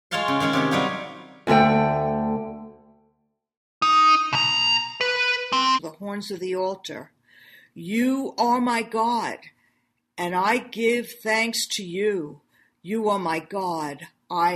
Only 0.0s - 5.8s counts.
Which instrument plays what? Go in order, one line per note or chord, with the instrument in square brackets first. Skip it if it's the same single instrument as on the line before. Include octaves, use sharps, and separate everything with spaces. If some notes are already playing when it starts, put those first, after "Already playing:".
[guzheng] G#3 F4 C#5 F5 A5 C6
C#3
D#3 G#3 C#4 C#5
C3 G4 C#5
F#3 G3 D#4 F4
[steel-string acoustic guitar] D2 D3 D#3 A3 G5
[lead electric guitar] D#4
B2 A#5
B4
C4